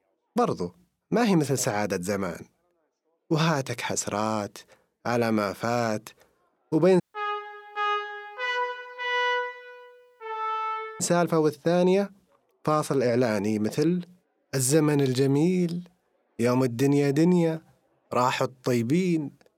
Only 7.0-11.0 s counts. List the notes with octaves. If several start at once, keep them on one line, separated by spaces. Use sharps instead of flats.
G#4
G#4
B4
B4
A4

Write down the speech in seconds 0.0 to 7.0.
برضو ما هي مثل سعادة زمان. وهاتك حسرات على ما فات وبين